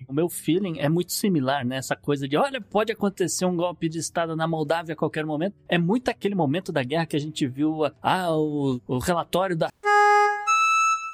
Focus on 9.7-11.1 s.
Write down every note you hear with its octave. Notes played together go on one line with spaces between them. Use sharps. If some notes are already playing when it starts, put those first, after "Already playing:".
G#4
E6